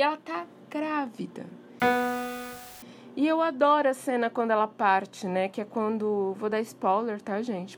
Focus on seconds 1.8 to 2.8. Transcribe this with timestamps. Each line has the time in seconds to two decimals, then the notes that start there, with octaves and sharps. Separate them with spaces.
1.82 B3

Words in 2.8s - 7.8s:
E eu adoro a cena quando ela parte, né? Que é quando. Vou dar spoiler, tá, gente?